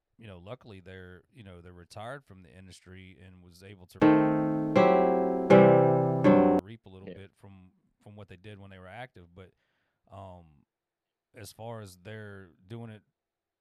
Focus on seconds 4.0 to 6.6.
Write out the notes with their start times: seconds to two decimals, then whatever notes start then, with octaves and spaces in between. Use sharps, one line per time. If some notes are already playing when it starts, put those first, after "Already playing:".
4.01 D#3 A3 C4
4.76 F#3 C4 E4 G4
5.50 C3 E3 G3 C4
6.24 G2 F#3 C4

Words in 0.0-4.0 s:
you know, luckily they're you know they're retired from the industry and was able to